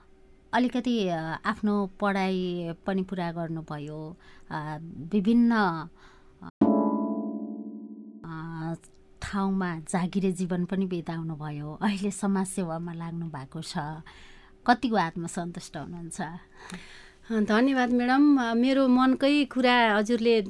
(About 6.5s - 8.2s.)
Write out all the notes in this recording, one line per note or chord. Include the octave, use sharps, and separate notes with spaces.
G#3 A3 C#4 D4 E4 F4